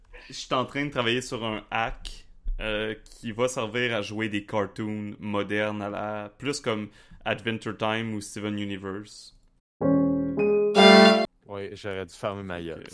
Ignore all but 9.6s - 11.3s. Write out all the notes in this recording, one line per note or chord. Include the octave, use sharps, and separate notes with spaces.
E1 C#4 C5
G#3 D#7
G3 A3 F4 A4 F5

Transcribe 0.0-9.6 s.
je suis en train de travailler sur un hack euh, qui va servir à jouer des cartoons modernes à la plus comme Adventure Time ou Steven Universe.